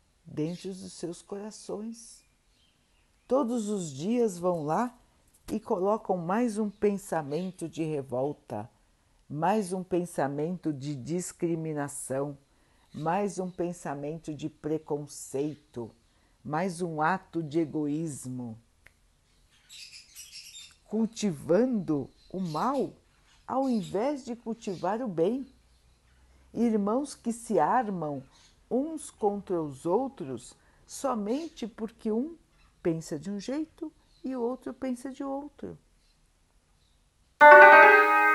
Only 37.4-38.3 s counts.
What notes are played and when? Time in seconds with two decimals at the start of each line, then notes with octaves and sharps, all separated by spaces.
37.41 D4
37.51 F#4
37.62 G4
37.72 D#4
37.82 G#4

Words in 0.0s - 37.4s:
dentro dos seus corações. Todos os dias vão lá e colocam mais um pensamento de revolta, mais um pensamento de discriminação, mais um pensamento de preconceito, mais um ato de egoísmo, cultivando o mal ao invés de cultivar o bem. Irmãos que se armam uns contra os outros somente porque um pensa de um jeito e o outro pensa de outro.